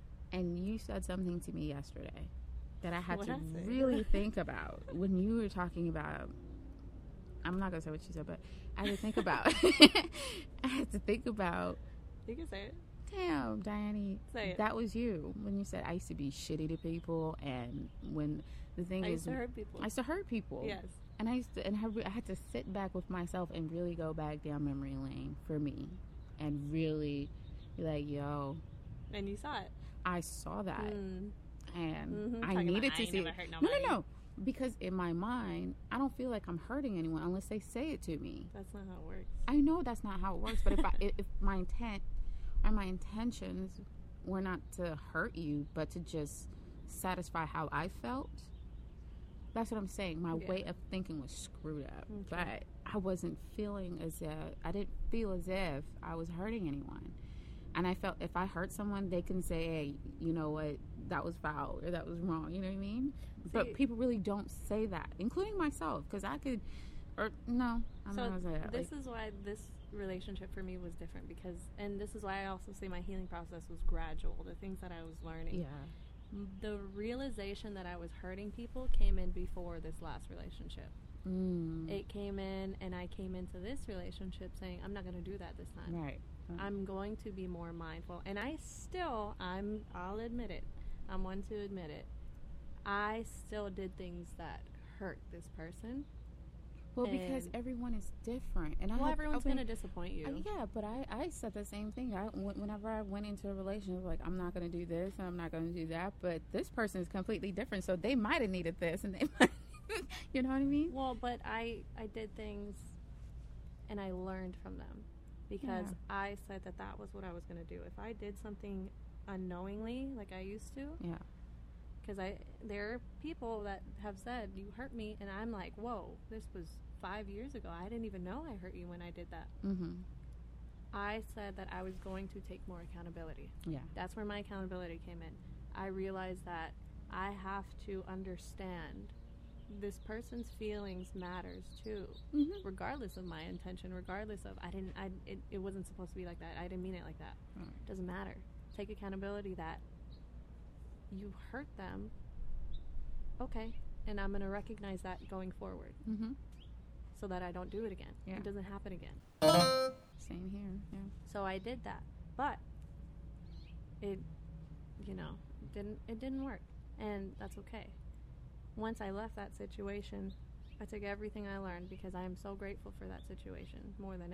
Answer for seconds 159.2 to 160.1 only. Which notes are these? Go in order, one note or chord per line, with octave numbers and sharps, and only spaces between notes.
D#3
E4
F3
C4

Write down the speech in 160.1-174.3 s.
Same here. Yeah. So I did that, but it, you know, didn't it didn't work, and that's okay. Once I left that situation, I took everything I learned because I am so grateful for that situation more than